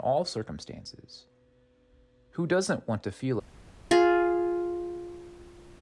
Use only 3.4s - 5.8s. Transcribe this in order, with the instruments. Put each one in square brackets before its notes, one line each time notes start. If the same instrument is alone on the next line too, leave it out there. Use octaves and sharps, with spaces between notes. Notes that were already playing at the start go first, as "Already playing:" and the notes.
[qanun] F4 G#4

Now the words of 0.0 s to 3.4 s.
all circumstances? Who doesn't want to feel